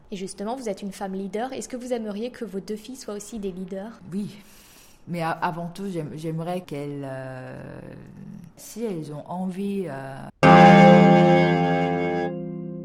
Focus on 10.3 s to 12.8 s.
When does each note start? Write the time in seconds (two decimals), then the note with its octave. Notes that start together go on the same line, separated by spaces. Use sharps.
10.43 F2 E3 G3 C5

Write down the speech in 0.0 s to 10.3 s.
Et justement, vous êtes une femme leader. Est-ce que vous aimeriez que vos deux filles soient aussi des leaders? Oui. Mais avant tout, j'aimerais qu'elles, si elles ont envie